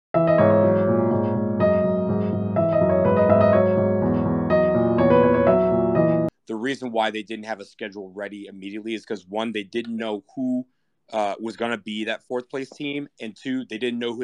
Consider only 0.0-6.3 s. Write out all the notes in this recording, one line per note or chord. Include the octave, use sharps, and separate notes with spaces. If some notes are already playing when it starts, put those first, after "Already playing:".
E3 E5
D#5
G#2 C#5
C#5
F#3
A#2
G#2
G#2
F#2 D#5
F#2
G#2
G#2
E3 E5
D#5
F#2
C#5
G#2 B4
D#5
G#2 E5
D#5
F#3 C#5
G#2
E2
E2
F#3 D#5
A#2
E2 C#5
B4
E2 C#5
C#5
F#3 E5
A#2
E3 D#5